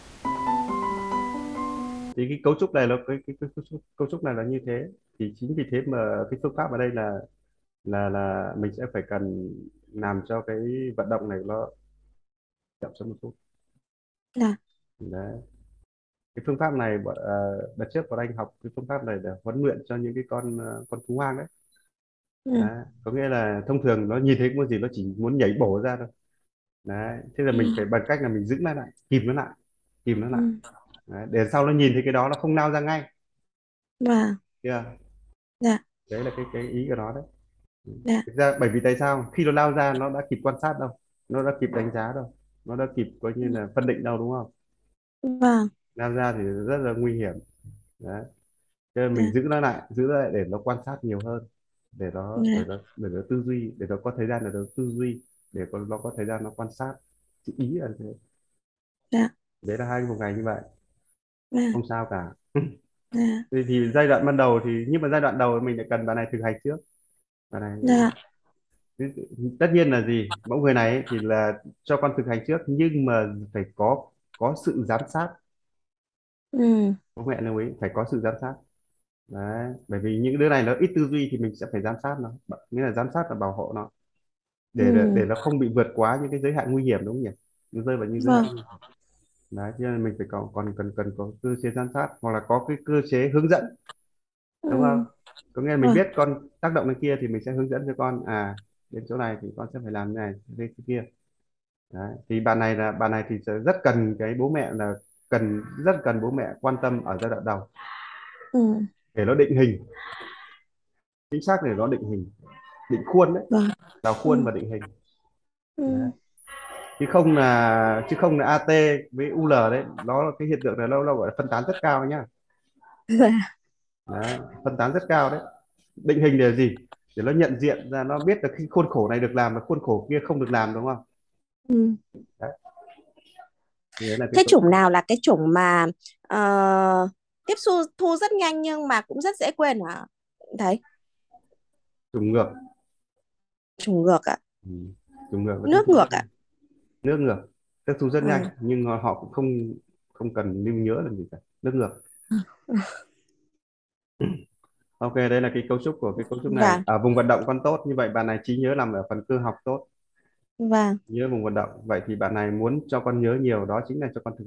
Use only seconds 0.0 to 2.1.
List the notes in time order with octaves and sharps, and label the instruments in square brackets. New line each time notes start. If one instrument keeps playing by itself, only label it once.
[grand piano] C3 B5
B5
B3 A5
G3 C6
B5
G3
B5
B3 B5
D4
B3 C6
B3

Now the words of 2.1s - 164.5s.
thì cái cấu trúc này là cái, cái, cái cấu trúc, cấu trúc này là như thế. Thì chính vì thế mà cái phương pháp ở đây là là là mình sẽ phải cần làm cho cái vận động này nó chậm xuống một chút dạ, đấy. Cái phương pháp này bọn- ờ, đợt trước bọn anh học cái phương pháp này để huấn luyện cho những cái con ờ, con thú hoang đấy. ừ, đấy có nghĩa là thông thường nó nhìn thấy con gì nó chỉ muốn nhảy bổ ra thôi. Đấy thế là ừ, mình phải bằng cách là mình giữ nó lại kìm nó lại kìm nó ừ, lại đấy. để sau nó nhìn thấy cái đó nó không lao ra ngay. Vâng, chưa? Dạ, đấy là cái cái ý của nó đấy. Dạ, thực ra bởi vì tại sao khi nó lao ra nó đã kịp quan sát đâu nó đã kịp đánh giá đâu nó đã kịp coi như là phân định đâu đúng không? Vâng, lao ra thì rất là nguy hiểm. Đấy. Cho nên mình dạ, giữ nó lại giữ nó lại để nó quan sát nhiều hơn để nó để dạ, nó để nó tư duy để nó có thời gian để nó tư duy để có, nó có thời gian nó quan sát. Chữ ý là thế. Dạ, đấy là hai một ngày như vậy. Dạ, không sao cả. Dạ, thì, thì giai đoạn ban đầu thì nhưng mà giai đoạn đầu mình lại cần bạn này thực hành trước. Bạn này dạ, tất nhiên là gì? Mẫu người này ấy, thì là cho con thực hành trước nhưng mà phải có có sự giám sát. Ừ, bố mẹ lưu ý phải có sự giám sát. Đấy bởi vì những đứa này nó ít tư duy thì mình sẽ phải giám sát nó. Nghĩa là giám sát và bảo hộ nó. Để để ừ, nó không bị vượt quá những cái giới hạn nguy hiểm đúng không nhỉ? Nó rơi vào những giới hạn vâng, nguy hiểm. đấy cho nên mình phải có còn cần cần có cơ chế giám sát hoặc là có cái cơ chế hướng dẫn. Đúng không? Ừ, có nghĩa là mình vâng, biết con tác động lên kia thì mình sẽ hướng dẫn cho con à đến chỗ này thì con sẽ phải làm như này cái kia. Đấy. thì bạn này là bạn này thì sẽ rất cần cái bố mẹ là cần rất cần bố mẹ quan tâm ở giai đoạn đầu. Ừ, để nó định hình. Chính xác để nó định hình. Định khuôn đấy. Vâng, vào ừ, khuôn và định hình. Đấy. ừ, chứ không là chứ không là AT với UL đấy. Nó là cái hiện tượng này nó, nó gọi là phân tán rất cao nhá. Dạ, đấy, phân tán rất cao đấy. Định hình để gì để nó nhận diện ra nó biết là cái khuôn khổ này được làm và khuôn khổ kia không được làm đúng không? Ừ. đấy. Đấy là cái Thế chủng nào là cái chủng mà ờ, tiếp thu thu rất nhanh nhưng mà cũng rất dễ quên hả? Thấy, trùng ngược. Chủng ngược ạ, ừ. trùng ngược nước ngược ạ. nhanh. Nước ngược. Tiếp thu rất nhanh Ừ. nhưng họ họ cũng không không cần lưu nhớ làm gì cả. Nước ngược ok đây là cái cấu trúc của cái cấu trúc này. Vâng, ở vùng vận động con tốt như vậy bạn này trí nhớ nằm ở phần cơ học tốt. Vâng, nhớ vùng vận động. Vậy thì bạn này muốn cho con nhớ nhiều đó chính là cho con thực